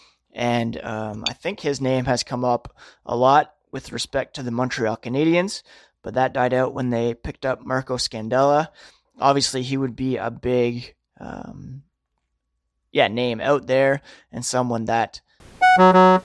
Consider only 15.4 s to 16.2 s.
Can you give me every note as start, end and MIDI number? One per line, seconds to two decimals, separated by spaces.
15.62 15.76 78
15.78 15.91 54
15.93 16.16 54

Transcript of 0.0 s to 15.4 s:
And um, I think his name has come up a lot with respect to the Montreal Canadiens, but that died out when they picked up Marco Scandella. Obviously, he would be a big, um, yeah, name out there and someone that